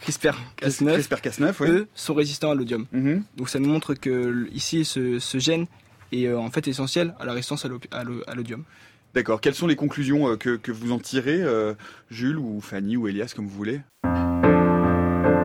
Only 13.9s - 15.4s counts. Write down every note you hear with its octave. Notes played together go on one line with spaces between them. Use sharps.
F2
F3 D4 A4 C5
F2
F3 D4 A4 C5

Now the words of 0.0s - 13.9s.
CRISPR Cas9 CRISPR-Cas9, oui. eux sont résistants à l'odium. Mhm. Donc ça nous montre que ici ce, ce gène est euh, en fait essentiel à la résistance à l'odium. D'accord. Quelles sont les conclusions que, que vous en tirez, Jules ou Fanny ou Elias, comme vous voulez?